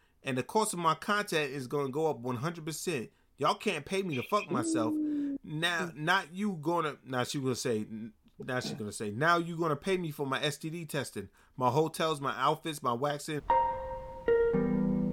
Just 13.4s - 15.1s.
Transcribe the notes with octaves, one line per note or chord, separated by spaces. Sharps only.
C5 A#5
A#4
E2 G3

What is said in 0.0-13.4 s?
And the cost of my content is gonna go up 100%. Y'all can't pay me to fuck myself. Now, not you gonna. Now she gonna say. Now she's gonna say. Now you're gonna pay me for my STD testing, my hotels, my outfits, my waxing,